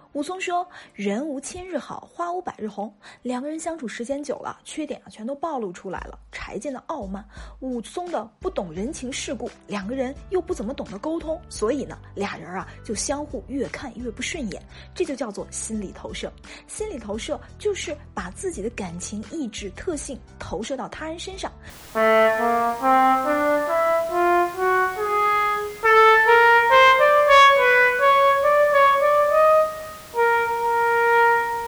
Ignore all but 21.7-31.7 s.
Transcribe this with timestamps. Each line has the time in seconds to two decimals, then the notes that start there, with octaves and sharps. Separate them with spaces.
21.96 A3
22.40 A#3
22.82 C4
23.26 D4
23.69 E4
24.12 F4
24.56 F#4
24.98 G#4
25.84 A4
26.28 A#4
26.71 C5
27.00 D5
27.29 C#5
27.58 B4
28.01 C#5
28.44 D5
28.73 C#5
29.02 D5
29.31 D#5
30.16 A#4
30.59 A#4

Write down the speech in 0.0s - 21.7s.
武松说：“人无千日好，花无百日红。”两个人相处时间久了，缺点啊全都暴露出来了。柴进的傲慢，武松的不懂人情世故，两个人又不怎么懂得沟通，所以呢，俩人啊就相互越看越不顺眼。这就叫做心理投射。心理投射就是把自己的感情、意志、特性投射到他人身上，